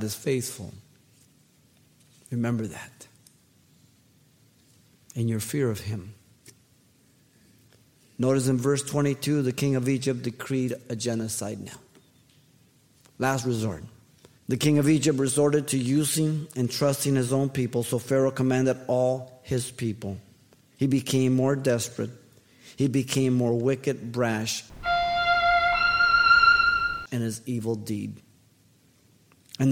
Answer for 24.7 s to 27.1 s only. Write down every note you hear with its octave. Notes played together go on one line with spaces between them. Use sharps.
F5
F6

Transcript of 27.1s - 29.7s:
in his evil deed. And